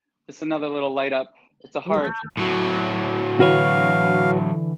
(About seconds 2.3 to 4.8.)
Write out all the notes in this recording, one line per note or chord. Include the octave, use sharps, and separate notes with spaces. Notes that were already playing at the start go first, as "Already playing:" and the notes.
A2 F#3
D3 E3 F#4 B4 C#5 F5